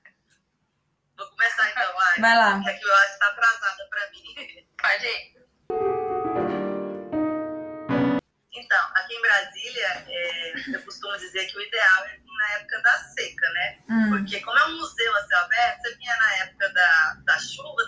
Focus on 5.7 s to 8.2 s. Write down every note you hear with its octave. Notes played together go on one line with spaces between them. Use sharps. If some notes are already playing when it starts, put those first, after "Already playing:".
Already playing: F#4 G#4 A4
G4
F#4
F#4
E4
D#3 G3 A#3 D4 F4
D#4
C#3 F#3 B3 D4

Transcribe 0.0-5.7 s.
Começar então, Ai. Vai lá. É que eu acho que está atrasada para mim. Pode ir.